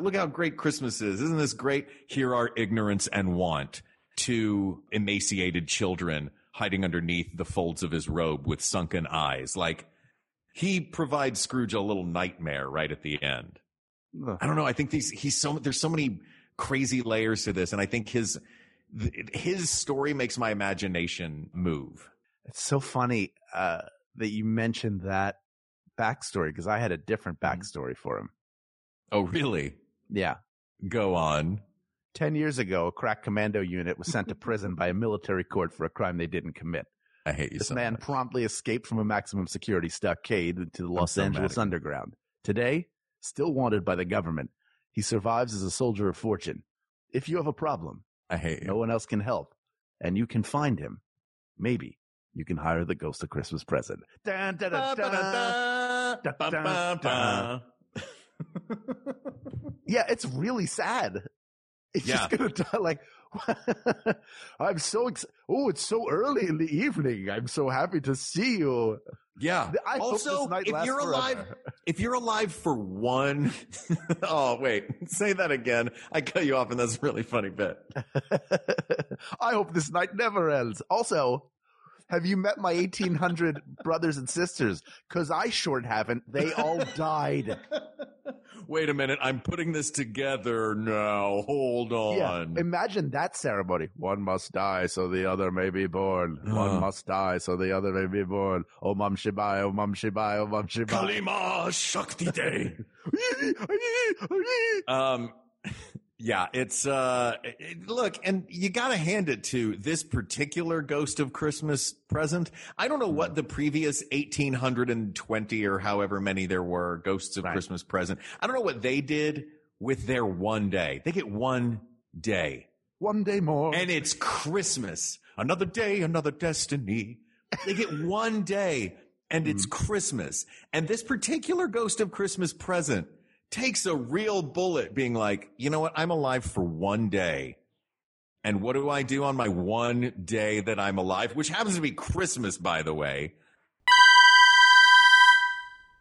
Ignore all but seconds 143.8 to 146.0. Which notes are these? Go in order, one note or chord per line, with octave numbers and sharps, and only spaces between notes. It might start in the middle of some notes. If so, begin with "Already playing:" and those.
B5 G6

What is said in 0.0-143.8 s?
look how great Christmas is. Isn't this great? Here are ignorance and want. to emaciated children hiding underneath the folds of his robe with sunken eyes. Like he provides Scrooge a little nightmare right at the end. Ugh. I don't know. I think these, he's so, there's so many crazy layers to this. And I think his, th- his story makes my imagination move. It's so funny uh, that you mentioned that backstory because I had a different backstory for him. Oh, really? Yeah. Go on. 10 years ago, a crack commando unit was sent to prison by a military court for a crime they didn't commit. I hate you This so man much. promptly escaped from a maximum security stockade into the Los so Angeles underground. Today, still wanted by the government, he survives as a soldier of fortune. If you have a problem, I hate you. no one else can help, and you can find him, maybe you can hire the ghost of Christmas present. Dun, dun, dun. Yeah, it's really sad. It's Yeah. just gonna die. Like, I'm so ex- oh, it's so early in the evening. I'm so happy to see you. Yeah. I also, if you're alive, forever. if you're alive for one, oh wait, say that again. I cut you off, and that's a really funny bit. I hope this night never ends. Also, have you met my 1800 brothers and sisters? Cause I sure haven't. They all died. Wait a minute, I'm putting this together now. Hold on. Imagine that ceremony. One must die so the other may be born. One must die so the other may be born. Oh mum shibai, oh mum shibai, oh mum shibai. Kalima Shakti Day. um, yeah, it's, uh, it- look, and you gotta hand it to this particular Ghost of Christmas present. I don't know what the previous 1820 or however many there were Ghosts of Right. Christmas present. I don't know what they did with their one day. They get one day One day more. and it's Christmas. Another day, another destiny. They get one day and it's Christmas. And this particular Ghost of Christmas present takes a real bullet being like, you know what? I'm alive for one day. And what do I do on my one day that I'm alive, which happens to be Christmas, by the way?